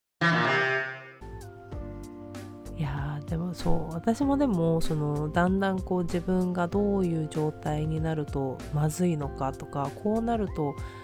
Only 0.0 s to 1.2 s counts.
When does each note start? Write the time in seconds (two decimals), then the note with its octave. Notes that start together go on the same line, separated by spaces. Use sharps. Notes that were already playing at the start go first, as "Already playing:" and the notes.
0.21 E3
0.33 A#2
0.44 C3